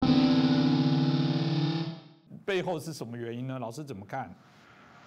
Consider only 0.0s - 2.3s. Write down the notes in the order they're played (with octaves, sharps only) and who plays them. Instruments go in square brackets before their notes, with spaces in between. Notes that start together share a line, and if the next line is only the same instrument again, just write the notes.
[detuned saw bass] D3 [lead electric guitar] E3 D4 [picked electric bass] B3 C4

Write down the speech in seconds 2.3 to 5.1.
背后是什么原因呢？老师怎么看？